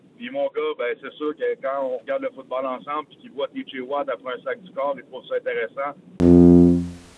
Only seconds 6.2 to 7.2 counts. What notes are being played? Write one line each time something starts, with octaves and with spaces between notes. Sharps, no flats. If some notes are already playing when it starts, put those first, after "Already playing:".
Already playing: F2